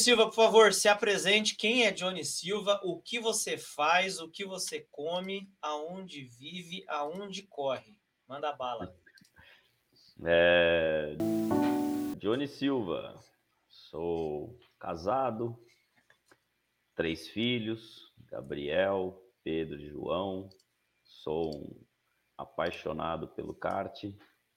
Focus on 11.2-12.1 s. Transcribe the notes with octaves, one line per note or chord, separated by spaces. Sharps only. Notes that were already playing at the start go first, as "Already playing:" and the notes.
Already playing: A2 E3 E4
B2 D4 F#4